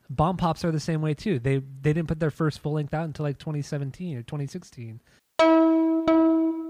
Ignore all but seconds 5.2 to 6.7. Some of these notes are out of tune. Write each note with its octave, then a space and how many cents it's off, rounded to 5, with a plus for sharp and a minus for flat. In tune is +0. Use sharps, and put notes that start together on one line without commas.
E4 -30
E4 -30